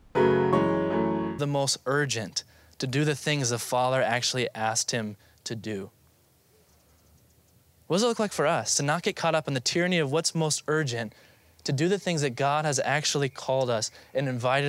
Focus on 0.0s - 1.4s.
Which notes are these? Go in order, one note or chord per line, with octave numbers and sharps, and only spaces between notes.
F#2 C#3 F#3 A3 B4
F#2 E3 G#3 C#5
F#2 E3 A3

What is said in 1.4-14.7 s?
the most urgent to do the things the Father actually asked him to do. What does it look like for us to not get caught up in the tyranny of what's most urgent, to do the things that God has actually called us and invited